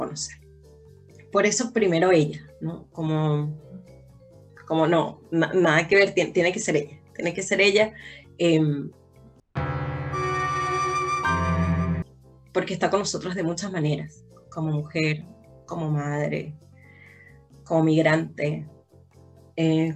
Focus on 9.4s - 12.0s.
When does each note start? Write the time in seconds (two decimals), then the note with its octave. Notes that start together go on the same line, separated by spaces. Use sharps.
9.56 F1 D2
10.13 F#4 D6
11.23 F2 C3 E3 A#5 C6 G6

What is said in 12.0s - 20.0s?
porque está con nosotros de muchas maneras, como mujer, como madre, como migrante, eh,